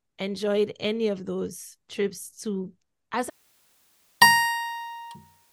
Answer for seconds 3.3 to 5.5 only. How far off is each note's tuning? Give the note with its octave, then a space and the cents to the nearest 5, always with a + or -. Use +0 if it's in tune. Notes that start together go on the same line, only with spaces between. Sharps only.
A#5 +0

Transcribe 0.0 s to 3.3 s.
enjoyed any of those trips to as